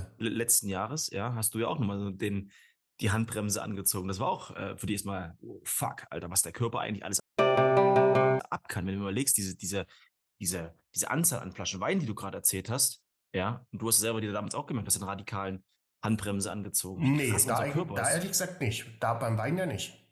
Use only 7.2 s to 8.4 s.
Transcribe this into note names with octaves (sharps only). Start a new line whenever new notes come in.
C3 D5
C3
G3
C3
C3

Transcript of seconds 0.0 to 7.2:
letzten Jahres, ja, hast du ja auch nochmal den, die Handbremse angezogen. Das war auch äh, für die erstmal, oh, fuck, Alter, was der Körper eigentlich alles